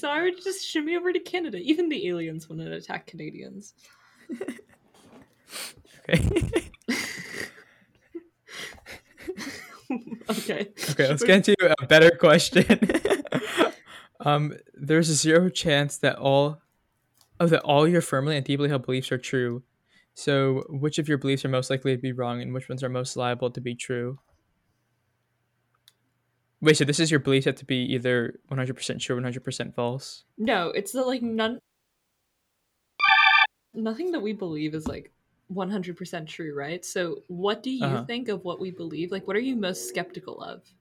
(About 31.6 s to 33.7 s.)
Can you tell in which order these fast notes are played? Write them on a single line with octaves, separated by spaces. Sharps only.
D6 G5 A5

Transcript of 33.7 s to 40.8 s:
Nothing that we believe is like. 100% true, right? So, what do you Uh-huh. think of what we believe? Like, what are you most skeptical of?